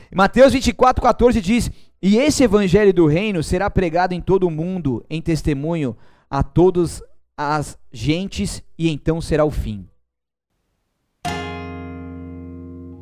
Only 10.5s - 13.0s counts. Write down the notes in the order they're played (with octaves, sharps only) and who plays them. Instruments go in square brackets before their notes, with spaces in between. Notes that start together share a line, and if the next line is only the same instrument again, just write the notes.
[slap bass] F2 D#3 [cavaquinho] F4 G#4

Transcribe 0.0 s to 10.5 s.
Mateus 24, 14 diz: E esse evangelho do reino será pregado em todo o mundo, em testemunho a todas as gentes, e então será o fim.